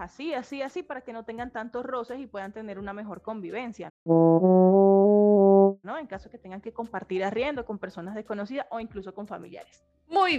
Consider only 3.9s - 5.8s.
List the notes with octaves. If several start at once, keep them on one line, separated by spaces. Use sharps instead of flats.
E3
F#3
G3
G#3
G3